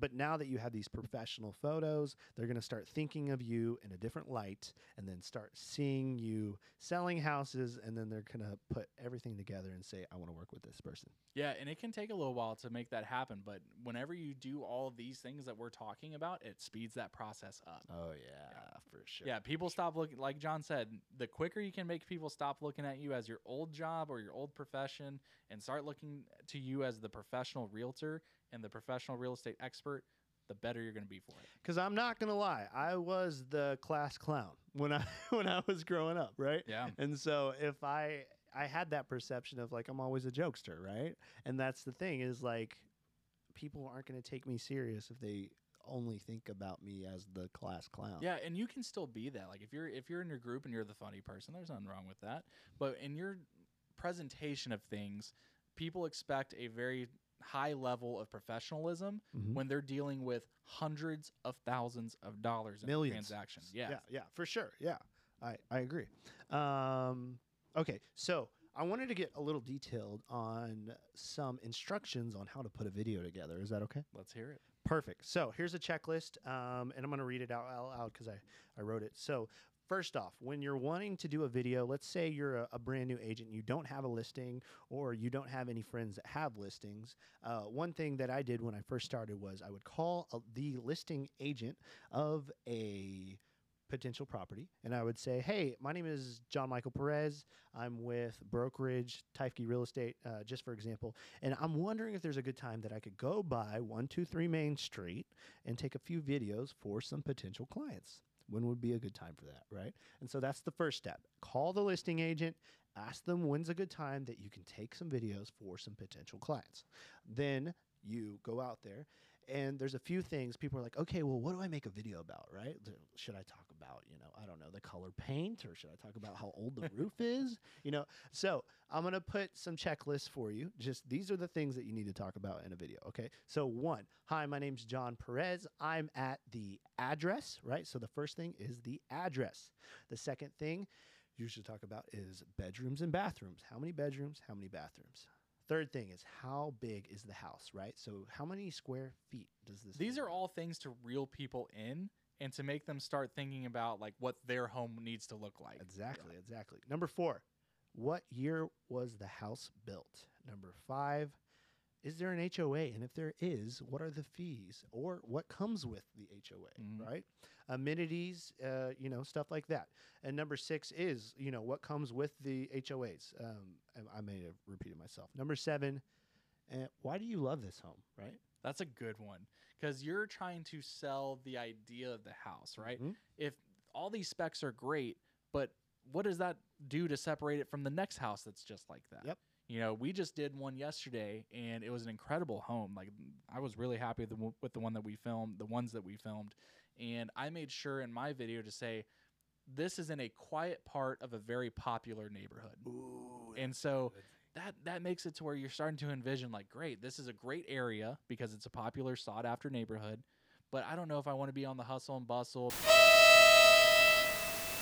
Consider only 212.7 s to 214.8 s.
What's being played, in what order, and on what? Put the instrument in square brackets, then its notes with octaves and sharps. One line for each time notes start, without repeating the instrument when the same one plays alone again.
[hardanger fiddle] D#5 E5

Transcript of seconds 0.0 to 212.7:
But now that you have these professional photos, they're going to start thinking of you in a different light, and then start seeing you selling houses, and then they're going to put everything together and say, "I want to work with this person." Yeah, and it can take a little while to make that happen, but whenever you do all these things that we're talking about, it speeds that process up. Oh yeah, for sure. Yeah, people stop looking like John said, the quicker you can make people stop looking at you as your old job or your old profession and start looking to you as the professional realtor and the professional real estate expert, the better you're going to be for it. Because I'm not gonna lie, I was the class clown when I when I was growing up, right? Yeah. And so if I I had that perception of like I'm always a jokester, right? And that's the thing is like people aren't gonna take me serious if they only think about me as the class clown. Yeah, and you can still be that. Like if you're if you're in your group and you're the funny person, there's nothing wrong with that. But in your presentation of things, people expect a very high level of professionalism Mhm. when they're dealing with hundreds of thousands of dollars in Millions. transactions. Yeah. yeah, yeah, for sure. Yeah, I I agree. Um, okay, so I wanted to get a little detailed on some instructions on how to put a video together. Is that okay? Let's hear it. Perfect. So here's a checklist, um, and I'm going to read it out loud because I, I wrote it. So, first off, when you're wanting to do a video, let's say you're a, a brand new agent, you don't have a listing, or you don't have any friends that have listings. Uh, one thing that I did when I first started was I would call a, the listing agent of a potential property and I would say, Hey, my name is John Michael Perez. I'm with Brokerage Tyfke Real Estate, uh, just for example. And I'm wondering if there's a good time that I could go by 123 Main Street and take a few videos for some potential clients. When would be a good time for that, right? And so that's the first step. Call the listing agent, ask them when's a good time that you can take some videos for some potential clients. Then you go out there and there's a few things people are like, okay, well, what do I make a video about, right? Should I talk about, you know, I don't know, the color paint, or should I talk about how old the roof is? You know, so I'm gonna put some checklists for you. Just these are the things that you need to talk about in a video. Okay. So one, hi, my name's John Perez. I'm at the address, right? So the first thing is the address. The second thing you should talk about is bedrooms and bathrooms. How many bedrooms? How many bathrooms? Third thing is how big is the house, right? So how many square feet does this? These are all things to reel people in and to make them start thinking about like what their home needs to look like. Exactly, exactly. Number four, what year was the house built? Number five, is there an HOA? And if there is, what are the fees or what comes with the HOA, Mhm. right? Amenities, uh, you know, stuff like that. And number six is, you know, what comes with the HOAs. Um, I, I may have repeated myself. Number seven, uh, why do you love this home, right? That's a good one because you're trying to sell the idea of the house, right? Mhm. If all these specs are great, but what does that do to separate it from the next house that's just like that? Yep. You know, we just did one yesterday and it was an incredible home. Like I was really happy with the, one- with the one that we filmed, the ones that we filmed. And I made sure in my video to say this is in a quiet part of a very popular neighborhood. Ooh, And so that that makes it to where you're starting to envision like, great, this is a great area because it's a popular, sought after neighborhood. But I don't know if I want to be on the hustle and bustle.